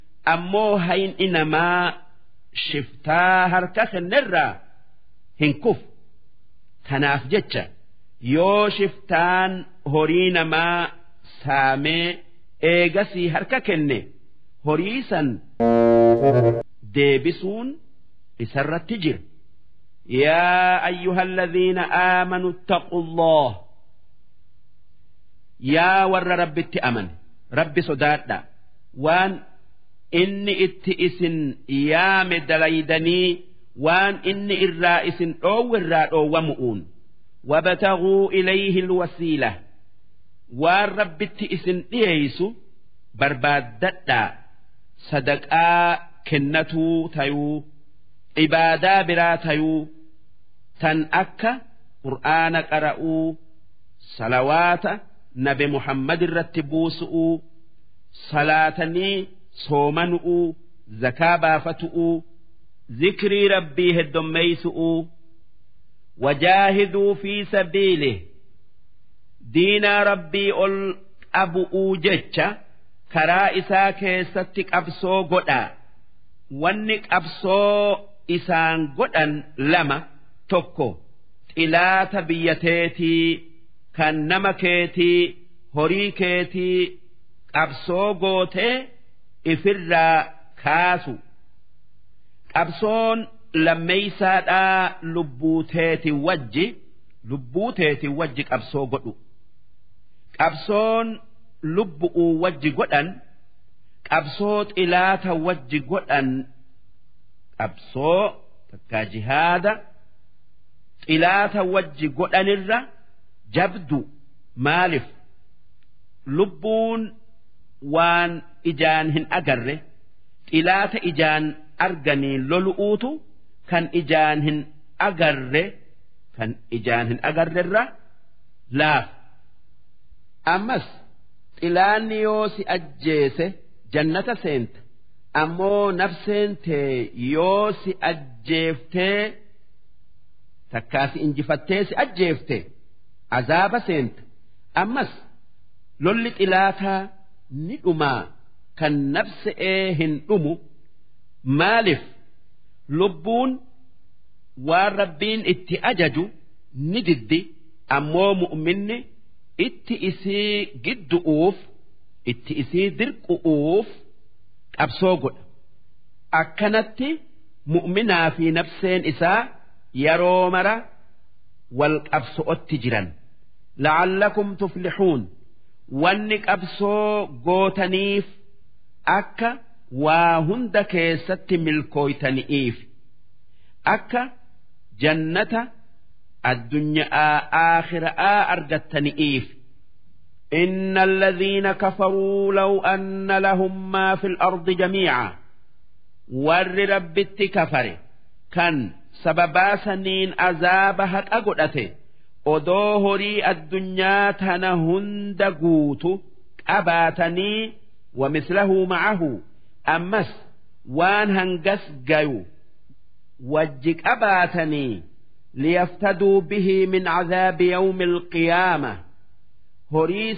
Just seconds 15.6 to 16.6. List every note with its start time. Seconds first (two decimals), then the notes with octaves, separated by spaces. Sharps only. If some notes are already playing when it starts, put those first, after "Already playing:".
Already playing: A#2
16.20 C#3
16.29 B2
16.39 A#2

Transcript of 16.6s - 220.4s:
deebisuun isarratti jira yaa ayyuhalladhiina aamanu taqullah yaa warra rabbitti amane rabbi sodaadha waan inni itti isin yaame dalaydanii waan inni irraa isin dhoowwe irraa dhoowwamu'uun wabtaguu ilayhi lwasiila waan rabbitti isin dhiyeeysu barbaaddadhaa sadaqaa kennatuu tayuu ibaadaa biraa tayuu tan akka qur'aana qara'uu salawaata nabi muhammad irratti buusu'uu salaatanii soomanu'uu zakaa baafatu'uu zikrii rabbii heddommeeysu'uu wajaahiduu fi sabiile diinaa rabbii ol qabu'uu jecha karaa isaa keessatti qabsoo godhaa wanni qabsoo isaan godhan lama tokko. Xilaata biyyateetii kan nama keetii horii keetii qabsoo gootee ifirraa kaasu. Qabsoon lammeeysaadhaa lubbuuteeti wajji lubbuuteeti wajji qabsoo godhu. Qabsoon lubbu'uu wajji godhan qabsoo xilaata wajji godhan qabsoo takkaa jihaada xilaata wajji godhanirra jabdu maaliif lubbuun waan ijaan hin agarre xilaata ijaan arganii lolu'uutu kan ijaan hin agarre kan ijaan hin agarrerra laaf? Ammas xilaanni yoo si ajjeese jannata seenta ammoo nafseen tee yoo si ajjeeftee takkaa si injifattee si ajjeefte azaaba seenta. Ammas lolli xilaataa ni dhumaa kan nafse'ee hin dhumu. Maaliif? Lubbuun waan rabbiin itti ajaju ni diddi. Ammoo mu'minni itti isii giddu'uuf itti isii dirqu'uuf qabsoo godha akkanatti mu'minaa fi nafseen isaa yeroo mara wal qabso'otti jiran. La'allakum tuflixuun wanni qabsoo gootaniif akka waa hunda keessatti milkooytani'iif akka jannata addunyaa aakhira'aa argattani'iif إن الذين كفروا لو أن لهم ما في الأرض جميعا warri rabbitti kafare kan sababaa saniin azaaba haqa godhate odoo horii addunyaa tana hunda guutu qabaatanii wamislahu ma'ahu ammas waan hangas gayu wajji qabaatanii liyaftaduu bihi min cadaabi yawmi alqiyaama horii